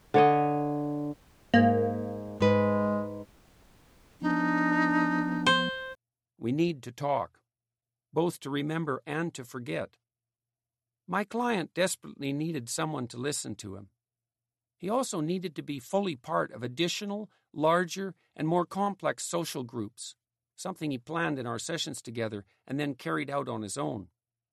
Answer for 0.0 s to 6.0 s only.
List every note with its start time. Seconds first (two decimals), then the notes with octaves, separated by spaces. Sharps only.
0.14 D3 C#5 D#5
1.54 G#2 A#3
2.40 G#2 G#3 B4
4.22 F3 B3 D4 D#4
5.46 C5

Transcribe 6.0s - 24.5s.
We need to talk, both to remember and to forget. My client desperately needed someone to listen to him. He also needed to be fully part of additional, larger, and more complex social groups something he planned in our sessions together and then carried out on his own.